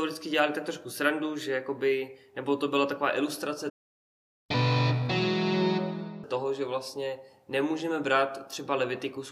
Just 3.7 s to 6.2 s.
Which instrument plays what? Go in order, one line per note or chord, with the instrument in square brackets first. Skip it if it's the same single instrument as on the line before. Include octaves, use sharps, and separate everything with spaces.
[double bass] B2 [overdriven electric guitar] D3 B4
[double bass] E3 G#3 [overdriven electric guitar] F#3